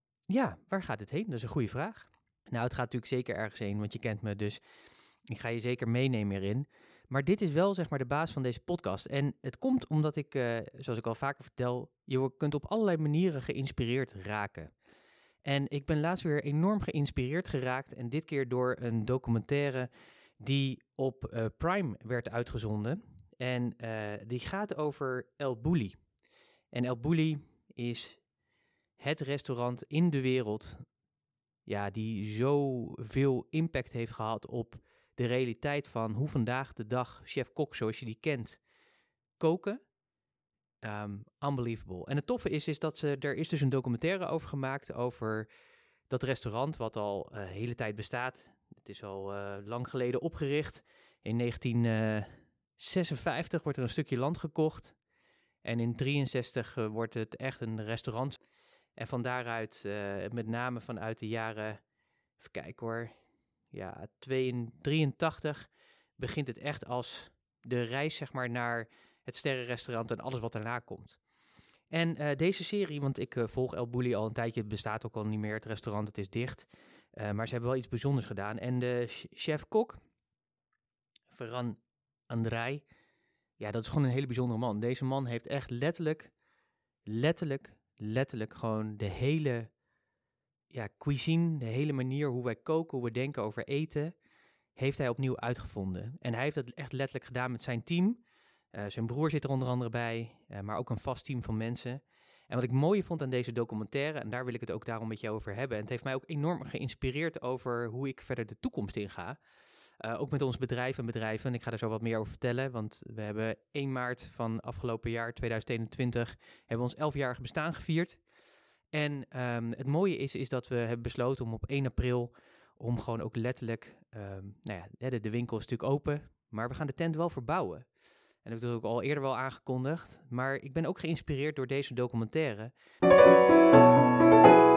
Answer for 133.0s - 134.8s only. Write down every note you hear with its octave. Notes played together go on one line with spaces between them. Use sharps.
F#3 D5
C#5
B4 D5
F#3
E4
B2 A4 C#5
B2
E4
A4
F#3 G#4 B4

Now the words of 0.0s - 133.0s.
Ja, waar gaat dit heen? Dat is een goede vraag. Nou, het gaat natuurlijk zeker ergens heen, want je kent me, dus ik ga je zeker meenemen erin. Maar dit is wel zeg maar de basis van deze podcast. En het komt omdat ik, uh, zoals ik al vaker vertel, je kunt op allerlei manieren geïnspireerd raken. En ik ben laatst weer enorm geïnspireerd geraakt. En dit keer door een documentaire die op uh, Prime werd uitgezonden. En uh, die gaat over El Bulli. En El Bulli is het restaurant in de wereld ja, die zoveel impact heeft gehad op de realiteit van hoe vandaag de dag chef-kok zoals je die kent koken. Um, unbelievable. En het toffe is, is dat ze, er is dus een documentaire over gemaakt over dat restaurant wat al een uh, hele tijd bestaat. Het is al uh, lang geleden opgericht. In 1956 wordt er een stukje land gekocht. En in 63 uh, wordt het echt een restaurant. En van daaruit, met name vanuit de jaren, even kijken hoor, ja, 83 begint het echt als de reis zeg maar naar het sterrenrestaurant en alles wat daarna komt. En uh, deze serie, want ik uh, volg El Bulli al een tijdje, het bestaat ook al niet meer, het restaurant, het is dicht. Uh, maar ze hebben wel iets bijzonders gedaan. En de chef-kok, Ferran Andrei, ja, dat is gewoon een hele bijzondere man. Deze man heeft echt letterlijk, letterlijk, letterlijk gewoon de hele ja, cuisine, de hele manier hoe wij koken, hoe we denken over eten, heeft hij opnieuw uitgevonden. En hij heeft dat echt letterlijk gedaan met zijn team. Uh, zijn broer zit er onder andere bij, uh, maar ook een vast team van mensen. En wat ik mooi vond aan deze documentaire, en daar wil ik het ook daarom met je over hebben, en het heeft mij ook enorm geïnspireerd over hoe ik verder de toekomst inga. Uh, ook met ons bedrijf en bedrijven. En ik ga er zo wat meer over vertellen. Want we hebben 1 maart van afgelopen jaar, 2021, hebben we ons 11-jarige bestaan gevierd. En um, het mooie is, is dat we hebben besloten om op 1 april, om gewoon ook letterlijk, um, nou ja, de winkel is natuurlijk open, maar we gaan de tent wel verbouwen. En dat heb ik ook al eerder wel aangekondigd. Maar ik ben ook geïnspireerd door deze documentaire.